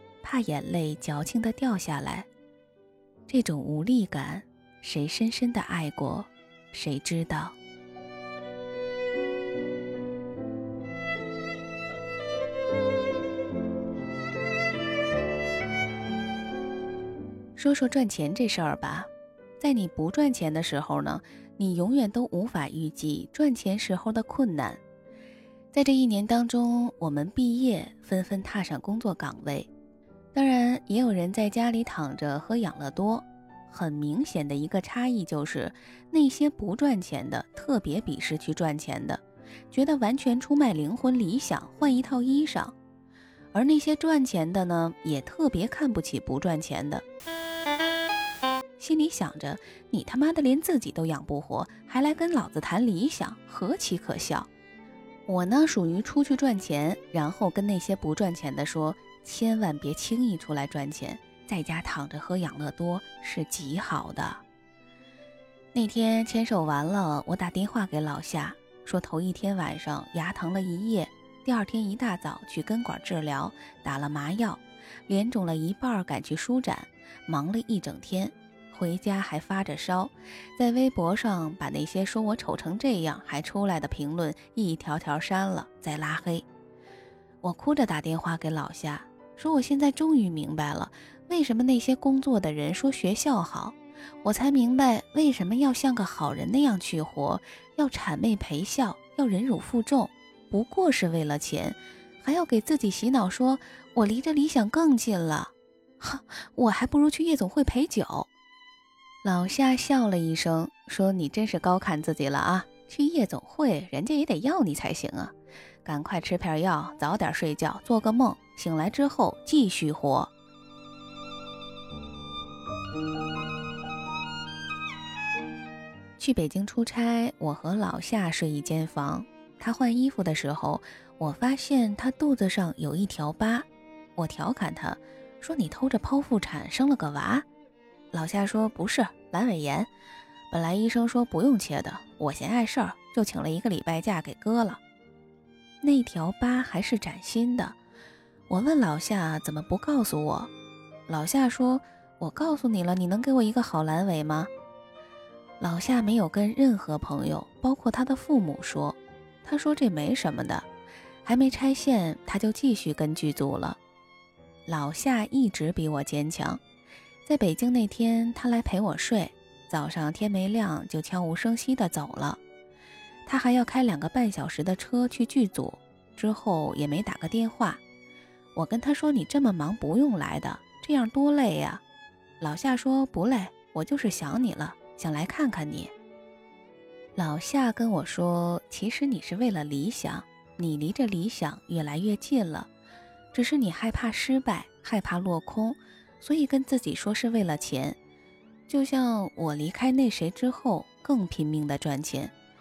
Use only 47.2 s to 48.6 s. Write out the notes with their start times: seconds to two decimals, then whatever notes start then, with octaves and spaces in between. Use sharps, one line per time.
47.27 E4
47.66 D4
47.79 E4
48.09 G#5
48.43 C4